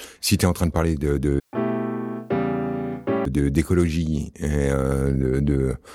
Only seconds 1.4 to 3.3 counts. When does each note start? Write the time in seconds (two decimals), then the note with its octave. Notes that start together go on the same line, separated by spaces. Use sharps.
1.53 B2 A3 E4 G4
2.30 E2 C#3 G3
3.07 A2 G3 C#4 E4 G4